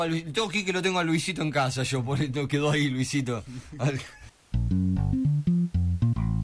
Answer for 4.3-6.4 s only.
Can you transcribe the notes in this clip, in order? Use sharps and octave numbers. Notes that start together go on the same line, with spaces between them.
A#1
F#2
G1
C4
D3
F3
F2
A#2
A1